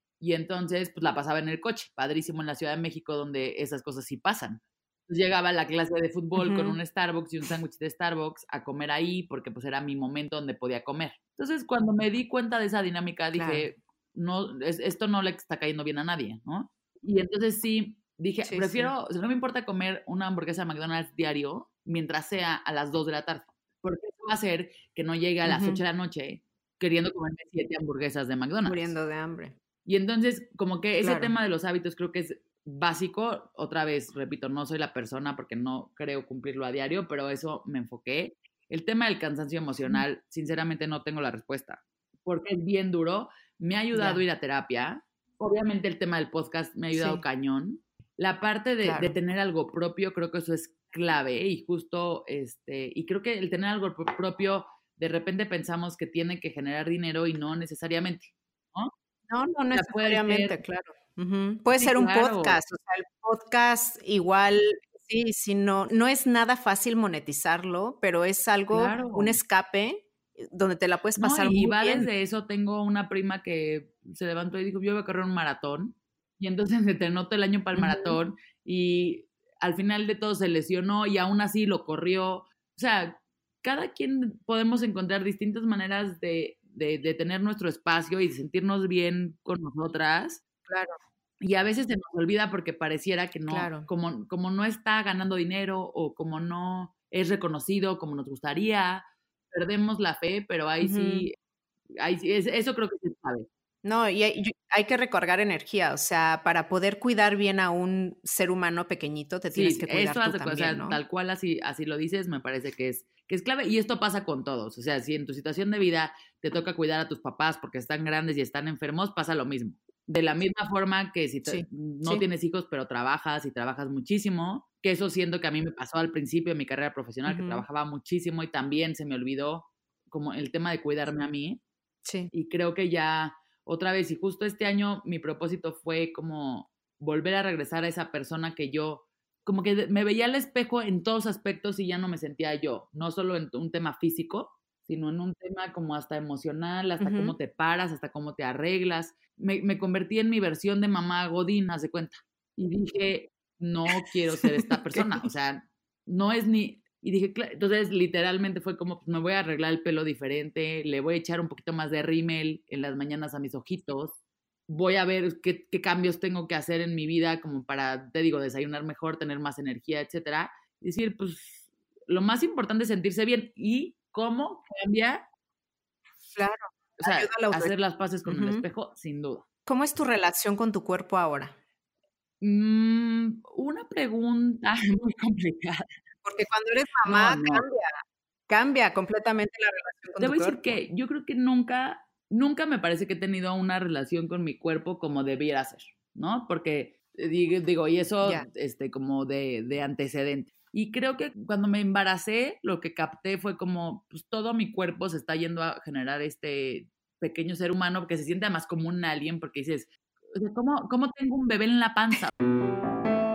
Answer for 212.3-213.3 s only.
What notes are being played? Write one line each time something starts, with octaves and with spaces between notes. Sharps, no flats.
B2
G3
A1
A3